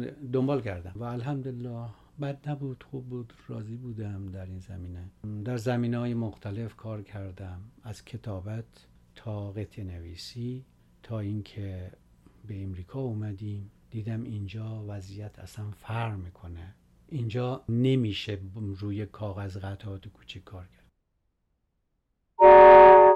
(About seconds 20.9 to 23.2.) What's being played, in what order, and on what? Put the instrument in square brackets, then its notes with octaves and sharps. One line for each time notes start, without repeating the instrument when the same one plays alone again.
[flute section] F#4 G#4 D5 A#5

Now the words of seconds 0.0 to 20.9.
دنبال کردم. و الحمدلله بد نبود خوب بود راضی بودم در این زمینه. در زمینه های مختلف کار کردم. از کتابت تا قطع نویسی تا اینکه به امریکا اومدیم. دیدم اینجا وضعیت اصلا فرق می‌کنه. اینجا نمیشه روی کاغذ قطعات کوچیک کار کرد.